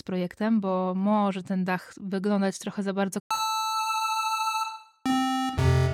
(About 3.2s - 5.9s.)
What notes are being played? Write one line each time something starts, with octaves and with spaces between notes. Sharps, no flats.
A5 E6
C4
F2 C3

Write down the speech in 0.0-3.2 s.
z projektem, bo może ten dach wyglądać trochę za bardzo